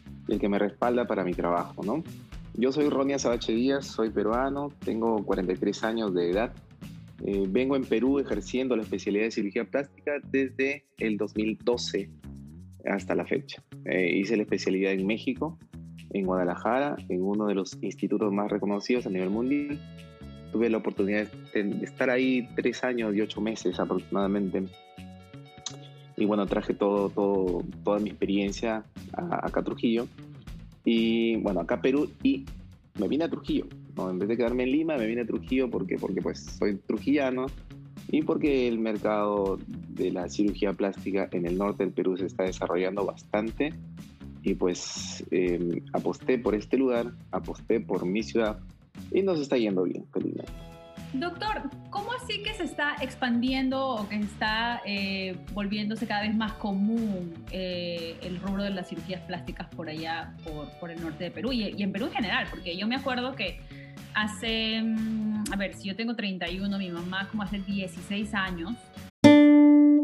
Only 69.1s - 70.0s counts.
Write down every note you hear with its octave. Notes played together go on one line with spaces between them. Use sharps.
D4